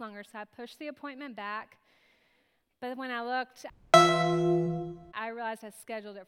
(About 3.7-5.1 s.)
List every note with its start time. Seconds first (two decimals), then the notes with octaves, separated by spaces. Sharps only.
3.94 E3 F4 E5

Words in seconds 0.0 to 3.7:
longer, so I pushed the appointment back. But when I looked,